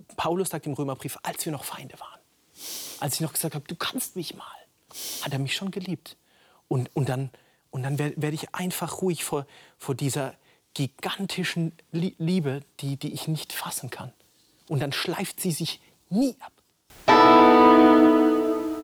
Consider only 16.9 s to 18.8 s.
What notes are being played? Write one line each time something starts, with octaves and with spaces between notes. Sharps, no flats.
B3 D#4 E4 A4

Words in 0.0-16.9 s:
Paulus sagt im Römerbrief, als wir noch Feinde waren, als ich noch gesagt habe, du kannst mich mal, hat er mich schon geliebt. Und, und dann, und dann werde werd ich einfach ruhig vor, vor dieser gigantischen Liebe, die, die ich nicht fassen kann. Und dann schleift sie sich nie ab.